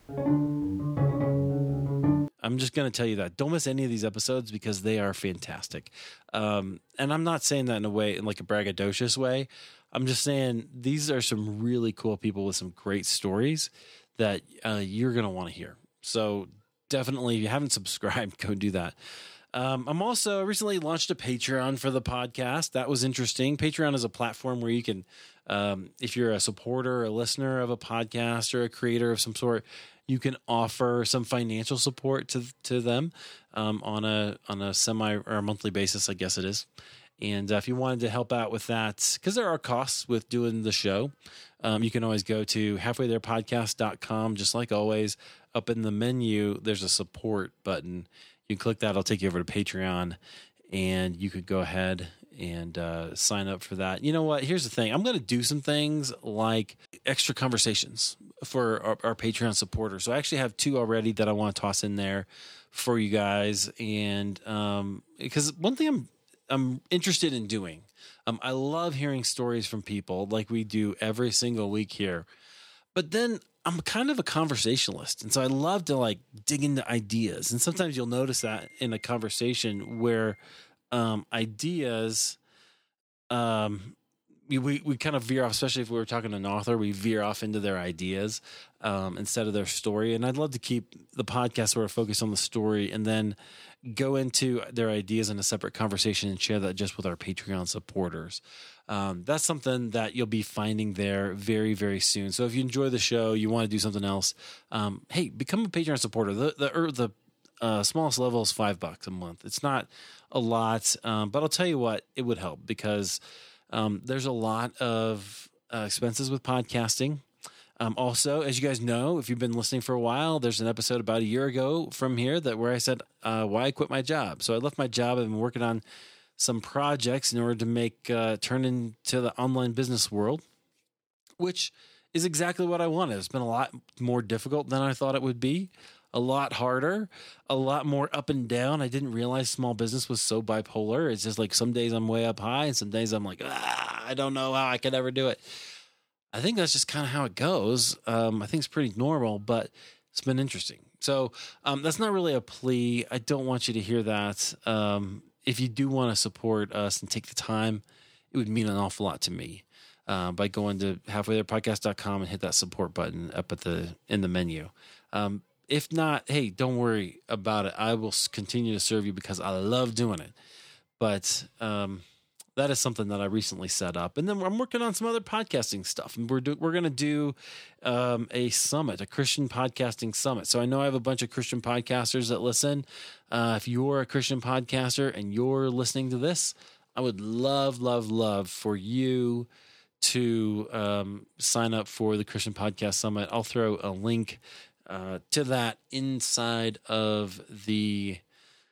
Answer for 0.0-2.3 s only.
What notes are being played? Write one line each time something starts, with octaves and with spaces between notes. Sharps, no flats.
C#3
C#4
D2 D3 D4
D3
F#2
D3
D2 C#3 C#4
C#3 C#4
D3
C#3 C#4
F#2
D3
D2
C#3
F#2 D3 D4